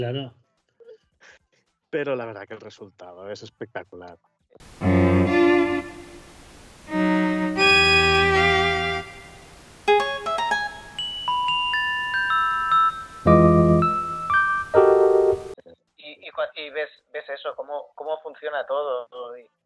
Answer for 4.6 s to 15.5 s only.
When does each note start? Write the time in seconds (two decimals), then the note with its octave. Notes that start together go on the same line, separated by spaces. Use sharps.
4.81 F#2 F3
5.28 D4 F4
6.90 F#3 D#4
7.58 E2 G4 G#6 D#7
8.35 F5
9.88 G#4
10.00 C#5
10.26 E5
10.38 A#5
10.51 G#5
10.99 F#7
11.28 B5
11.48 F7
11.73 A6
12.14 G6
12.30 E6
12.72 E6
13.25 F2 E3 G#3 F4 D#5 D6
13.82 E6
14.30 D6 G6
14.74 F#4 G4 A4 A#4 D#5